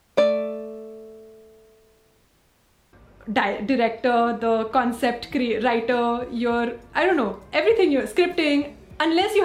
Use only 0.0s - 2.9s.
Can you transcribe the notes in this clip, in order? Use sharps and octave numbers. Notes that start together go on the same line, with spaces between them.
A3 D5